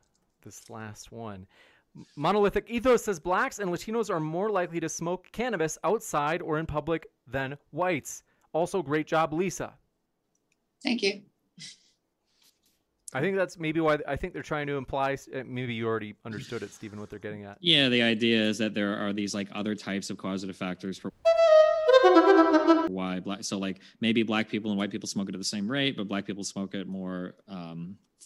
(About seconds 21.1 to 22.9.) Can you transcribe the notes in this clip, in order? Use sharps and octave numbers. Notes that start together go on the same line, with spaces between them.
E5
E5
D#5
B4
C5
F#4
E4
G4
E4
D#4
E4